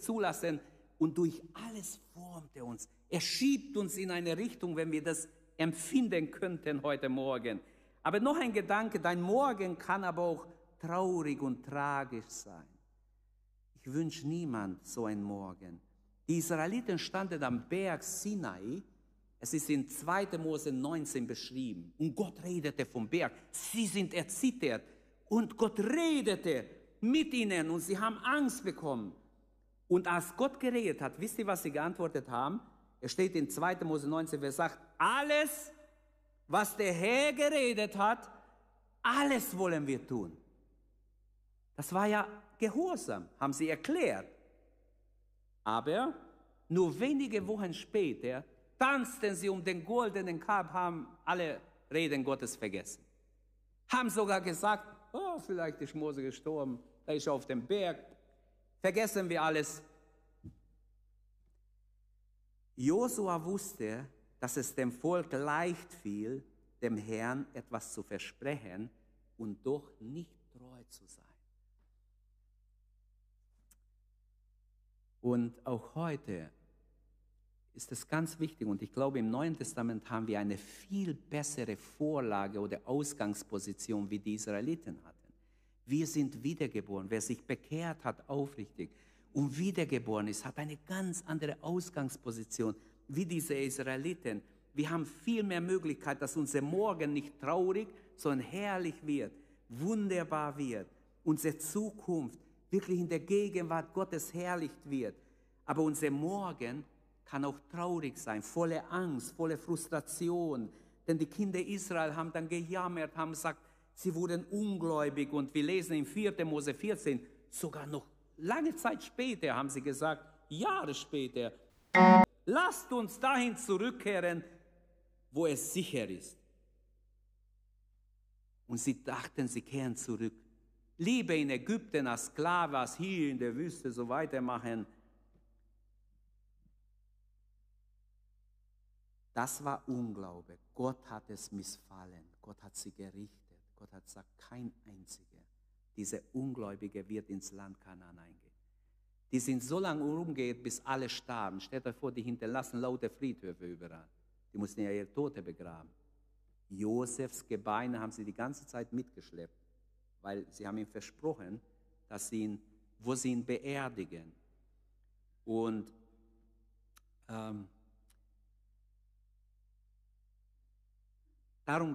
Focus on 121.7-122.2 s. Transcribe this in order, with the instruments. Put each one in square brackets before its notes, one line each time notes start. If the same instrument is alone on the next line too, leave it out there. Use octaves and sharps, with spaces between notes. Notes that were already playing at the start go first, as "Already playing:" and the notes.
[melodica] F#3 [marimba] G3 A3